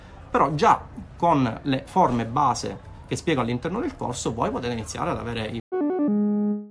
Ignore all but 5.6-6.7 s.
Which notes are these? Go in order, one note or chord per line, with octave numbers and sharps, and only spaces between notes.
F#4
D4
F#4
D4
G#3